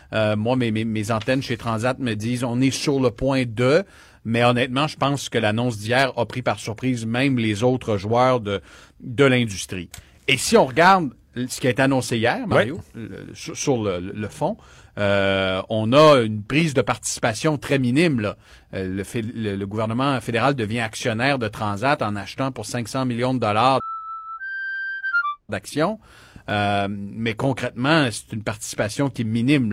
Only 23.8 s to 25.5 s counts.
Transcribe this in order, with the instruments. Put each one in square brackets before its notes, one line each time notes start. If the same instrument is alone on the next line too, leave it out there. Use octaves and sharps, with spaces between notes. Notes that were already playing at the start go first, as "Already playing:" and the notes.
Already playing: [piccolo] E6
G6
G6
F6
D6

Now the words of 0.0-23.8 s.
Euh, moi, mes, mes, antennes chez Transat me disent on est sur le point de... Mais honnêtement, je pense que l'annonce d'hier a pris par surprise même les autres joueurs de, de l'industrie. Et si on regarde ce qui a été annoncé hier, Mario, sur, le, le fond, euh, on a une prise de participation très minime. Là. Euh, le, gouvernement fédéral devient actionnaire de Transat en achetant pour 500 millions de dollars